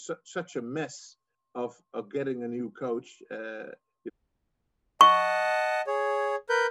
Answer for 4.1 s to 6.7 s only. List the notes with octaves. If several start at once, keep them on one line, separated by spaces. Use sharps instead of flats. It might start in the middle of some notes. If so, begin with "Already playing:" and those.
D#5 F#5 A5 C#6
G#4 C#5
A#4 B4 G6